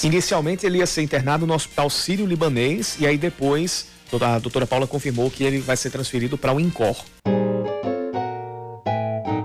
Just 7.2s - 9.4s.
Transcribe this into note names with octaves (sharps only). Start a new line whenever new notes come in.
A#2 G3 D#4 G#4 C5
G#4 A4 D5
C4 F4 A4 A#4 C#5
A#2 F#4 A#4 C5 F#5
A2 B4 E5 G5 G#5
A#2 F#3 D#4 A4 G5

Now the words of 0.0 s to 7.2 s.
Inicialmente ele ia ser internado no Hospital Sírio-Libanês e aí depois a doutora Paula confirmou que ele vai ser transferido para o INCOR.